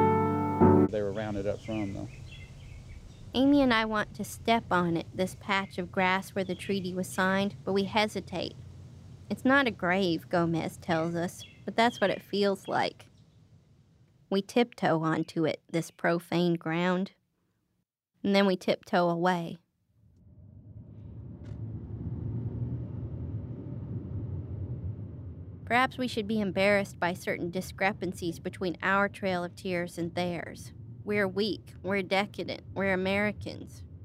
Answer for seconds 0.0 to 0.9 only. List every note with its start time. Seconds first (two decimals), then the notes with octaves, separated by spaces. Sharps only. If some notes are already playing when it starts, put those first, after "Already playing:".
Already playing: G2 D3 F#3 A3 A4
0.61 G2 D3 F#3 A3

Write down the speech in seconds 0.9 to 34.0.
they were rounded up from. Though. Amy and I want to step on it, this patch of grass where the treaty was signed, but we hesitate. It's not a grave, Gomez tells us, but that's what it feels like. We tiptoe onto it, this profane ground and then we tiptoe away. Perhaps we should be embarrassed by certain discrepancies between our Trail of Tears and theirs. We're weak, we're decadent, we're Americans,